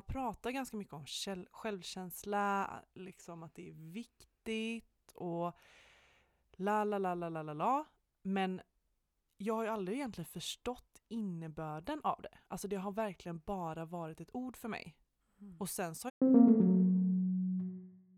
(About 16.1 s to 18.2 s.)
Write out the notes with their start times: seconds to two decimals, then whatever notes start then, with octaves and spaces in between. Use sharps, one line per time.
16.22 C4
16.34 A#3
16.47 A3
16.60 F#3